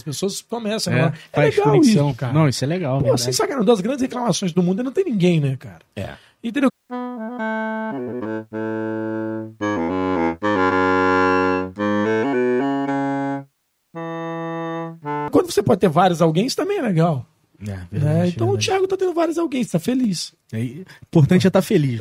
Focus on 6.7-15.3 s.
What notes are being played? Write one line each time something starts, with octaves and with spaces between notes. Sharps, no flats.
B3
A3
B3
A3
C#3
B2
A2
B2
G#2
A2
A2
G#2
E2
F#2
E2
G#2
F#2
F#2
G#2
A2
C#3
B2
C#3
C#3
E3
D3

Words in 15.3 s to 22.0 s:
Quando você pode ter vários alguém, isso também é legal. É, né? verdade, Então o verdade. Thiago tá tendo vários alguém, você tá feliz. É, importante é estar feliz.